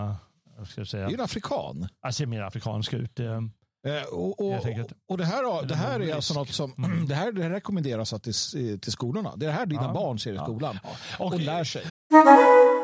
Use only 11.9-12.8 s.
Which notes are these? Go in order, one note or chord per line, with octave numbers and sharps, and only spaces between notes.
D#4
C#4
B4